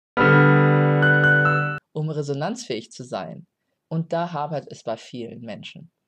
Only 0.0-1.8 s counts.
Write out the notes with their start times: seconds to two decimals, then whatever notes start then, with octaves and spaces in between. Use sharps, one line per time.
0.17 D3 G3 B3 F6
1.02 F#6
1.24 F#6
1.45 E6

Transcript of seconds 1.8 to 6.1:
um resonanzfähig zu sein. Und da hapert es bei vielen Menschen.